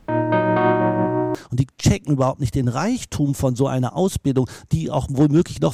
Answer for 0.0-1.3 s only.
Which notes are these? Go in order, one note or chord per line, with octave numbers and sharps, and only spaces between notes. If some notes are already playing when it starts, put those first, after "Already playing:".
A#2 D#4
F#3 D#4
A#2 D#4 F#4
F#3
B2